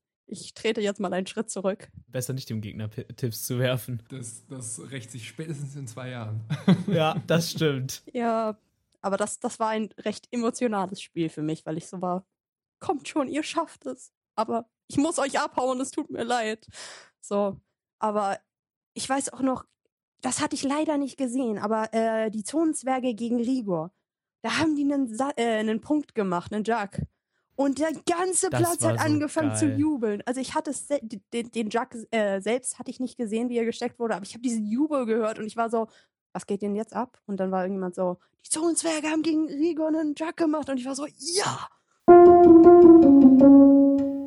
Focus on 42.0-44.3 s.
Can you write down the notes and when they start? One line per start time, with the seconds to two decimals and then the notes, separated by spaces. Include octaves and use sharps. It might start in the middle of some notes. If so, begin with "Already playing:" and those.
42.08 F4
42.27 F4
42.46 E4
42.64 F4
42.84 E4
43.03 C#4
43.22 C4
43.41 C#4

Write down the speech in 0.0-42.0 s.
Ich trete jetzt mal einen Schritt zurück. Besser nicht dem Gegner Tipps zu werfen. Das, das rächt sich spätestens in zwei Jahren. ja, das stimmt. Ja, aber das, das war ein recht emotionales Spiel für mich, weil ich so war, kommt schon, ihr schafft es. Aber ich muss euch abhauen, es tut mir leid. So, aber ich weiß auch noch, das hatte ich leider nicht gesehen, aber äh, die Zonenzwerge gegen Rigor, da haben die einen, Sa äh, einen Punkt gemacht, einen Jug. Und der ganze Das Platz hat so angefangen zu geil. jubeln. Also ich hatte den, den Jug äh, selbst hatte ich nicht gesehen, wie er gesteckt wurde, aber ich habe diesen Jubel gehört und ich war so, was geht denn jetzt ab? Und dann war irgendjemand so, die Zonenzwerge haben gegen Rigor einen Jug gemacht und ich war so, ja!